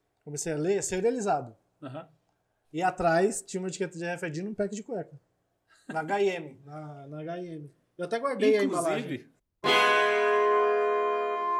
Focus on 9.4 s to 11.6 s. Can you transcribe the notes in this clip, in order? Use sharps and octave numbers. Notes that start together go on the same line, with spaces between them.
G#3 B3 F4 G#4